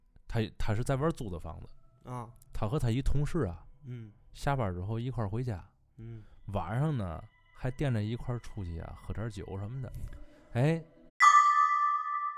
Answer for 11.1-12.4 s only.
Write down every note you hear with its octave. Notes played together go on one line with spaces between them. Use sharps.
D6 D#6 A6 B6